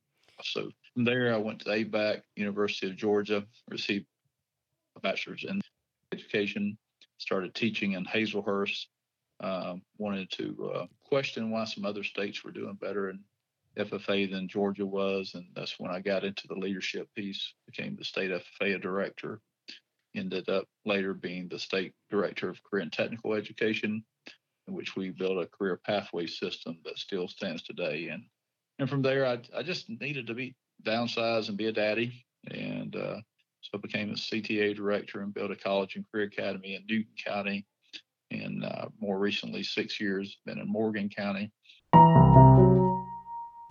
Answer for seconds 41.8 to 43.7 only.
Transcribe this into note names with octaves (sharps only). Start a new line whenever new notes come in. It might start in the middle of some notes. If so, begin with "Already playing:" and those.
E3 A#5
C2
C3
F#3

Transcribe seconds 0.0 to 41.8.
So from there, I went to ABAC, University of Georgia, received a bachelor's in education, started teaching in Hazlehurst. Uh, wanted to uh, question why some other states were doing better in FFA than Georgia was, and that's when I got into the leadership piece, became the state FFA director, ended up later being the state director of career and technical education, in which we built a career pathway system that still stands today. And and from there, I, I just needed to be downsized and be a daddy. And uh, so I became a CTA director and built a college and career academy in Newton County. And uh, more recently, six years, been in Morgan County,